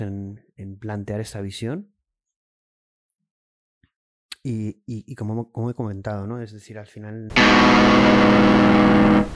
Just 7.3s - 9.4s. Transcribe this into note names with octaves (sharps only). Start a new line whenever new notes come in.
G#2 B2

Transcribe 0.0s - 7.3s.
en, plantear esta visión. Y, como, como, he comentado, ¿no? Es decir, al final